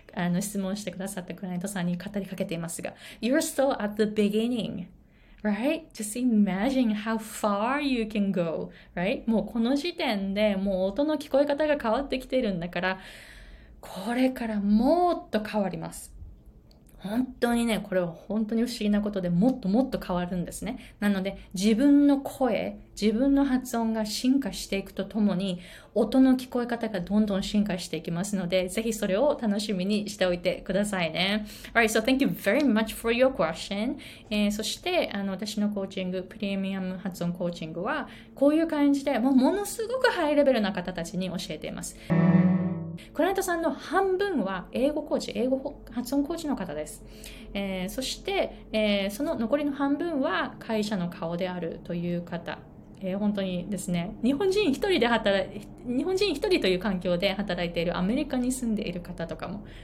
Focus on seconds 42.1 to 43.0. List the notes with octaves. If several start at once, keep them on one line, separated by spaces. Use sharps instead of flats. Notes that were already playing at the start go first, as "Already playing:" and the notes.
Already playing: G2 E3 F#3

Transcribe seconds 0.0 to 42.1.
あの、質問してくださったクライアントさんに語りかけていますが、you're still at the beginning. right? Just imagine how far you can go, right? もうこの時点でもう音の聞こえ方が変わってきてるんだから、これからもっと変わります。本当にね、これは本当に不思議なことでもっともっと変わるんですね。なので、自分の声、自分の発音が進化していくとともに、音の聞こえ方がどんどん進化していきますので、ぜひそれを楽しみにしておいてくださいね。Alright, so thank you very much for your question. えー、そして、あの、私のコーチング、プレミアム発音コーチングは、こういう感じで、もうものすごくハイレベルな方たちに教えています。